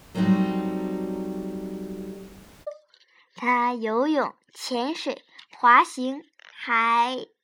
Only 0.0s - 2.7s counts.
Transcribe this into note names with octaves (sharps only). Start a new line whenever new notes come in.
F#3 G3 A3 C4 D#4 F#4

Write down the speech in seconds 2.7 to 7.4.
他游泳、潜水、滑行，还